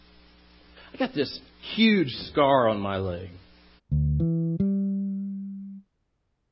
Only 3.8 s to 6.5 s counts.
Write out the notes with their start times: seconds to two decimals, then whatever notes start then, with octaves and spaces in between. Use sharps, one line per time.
3.92 D2
4.20 E3
4.60 G3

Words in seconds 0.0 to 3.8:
I got this huge scar on my leg.